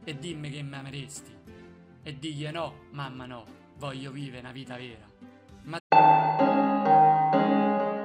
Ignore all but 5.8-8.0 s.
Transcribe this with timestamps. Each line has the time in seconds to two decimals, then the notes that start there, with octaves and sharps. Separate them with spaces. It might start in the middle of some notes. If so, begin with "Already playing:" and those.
5.92 D#3 A5
6.39 G#3 C#4
6.85 D#3
7.33 G#3 C#4
7.79 G#3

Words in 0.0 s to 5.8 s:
e dimmi che mi ameresti. E digli no, mamma no, voglio vivere una vita vera. Ma